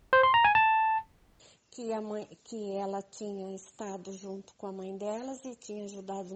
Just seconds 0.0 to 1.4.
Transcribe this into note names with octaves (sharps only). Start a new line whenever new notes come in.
C5
C6
A#5
G#5
A5